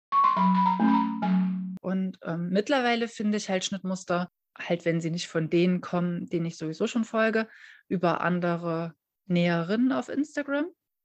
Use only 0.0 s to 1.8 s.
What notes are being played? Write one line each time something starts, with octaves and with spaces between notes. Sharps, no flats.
C#6
C6
F#3 B5
B5
A#5
A3 C#4
B5
A#5
F#3 G#5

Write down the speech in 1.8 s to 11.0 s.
Und ähm, mittlerweile finde ich halt Schnittmuster, halt wenn sie nicht von denen kommen, denen ich sowieso schon folge, über andere Näherinnen auf Instagram,